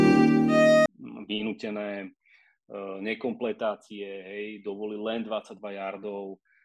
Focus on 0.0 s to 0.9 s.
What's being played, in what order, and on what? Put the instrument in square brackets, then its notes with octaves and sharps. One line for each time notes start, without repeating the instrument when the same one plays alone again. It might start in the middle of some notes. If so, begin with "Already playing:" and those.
Already playing: [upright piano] D#3 G3 A#3 C#4 F4 [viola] G4
[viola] D#5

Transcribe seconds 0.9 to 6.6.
vynútené uh, nekompletácie, hej, dovolil len 22 yardov,